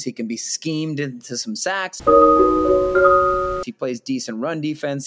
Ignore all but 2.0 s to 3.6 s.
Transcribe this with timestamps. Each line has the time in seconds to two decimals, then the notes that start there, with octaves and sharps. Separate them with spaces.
2.07 D#4 A#4 C#5 D#6
2.22 D#6
2.36 D#4 F#4 B4
2.65 F#4 C#5
2.95 F#4 C#5 F6
3.04 D#6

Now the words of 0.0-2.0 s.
He can be schemed into some sacks.